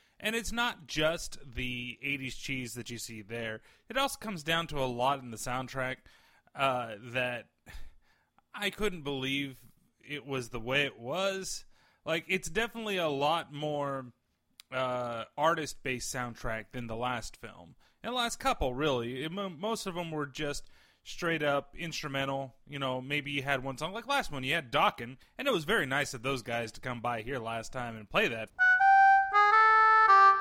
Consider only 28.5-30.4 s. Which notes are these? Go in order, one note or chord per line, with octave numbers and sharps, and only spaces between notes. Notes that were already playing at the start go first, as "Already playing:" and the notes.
F#5
G5
G#4
A4
G4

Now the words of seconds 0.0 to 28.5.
And it's not just the 80s cheese that you see there, it also comes down to a lot in the soundtrack uh, that I couldn't believe it was the way it was. Like, it's definitely a lot more uh, artist based soundtrack than the last film. And the last couple, really. It, most of them were just straight up instrumental. You know, maybe you had one song, like last one, you had Dokken, and it was very nice of those guys to come by here last time and play that